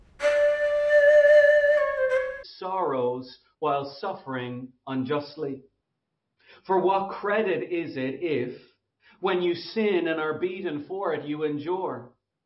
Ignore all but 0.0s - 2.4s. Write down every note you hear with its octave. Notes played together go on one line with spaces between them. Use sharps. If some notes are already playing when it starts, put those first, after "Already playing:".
D5
C#5
C5
C5
C#5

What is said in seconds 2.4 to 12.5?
sorrows while suffering unjustly. For what credit is it if, when you sin and are beaten for it, you endure?